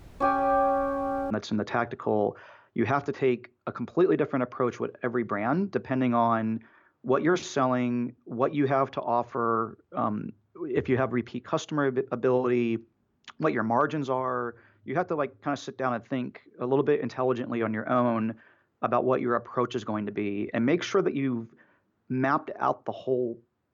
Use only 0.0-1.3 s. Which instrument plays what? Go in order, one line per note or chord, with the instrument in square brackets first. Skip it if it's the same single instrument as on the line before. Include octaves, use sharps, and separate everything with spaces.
[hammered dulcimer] C#4 G4 G#5